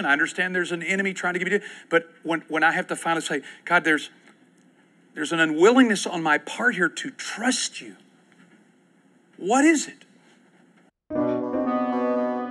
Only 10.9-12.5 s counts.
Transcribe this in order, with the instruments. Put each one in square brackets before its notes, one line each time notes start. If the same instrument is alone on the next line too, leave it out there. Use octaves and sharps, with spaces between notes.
[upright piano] D#4
[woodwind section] B2 [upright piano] B3 D4
[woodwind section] B2
[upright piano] C4 D#4
[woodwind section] B3
B2
B3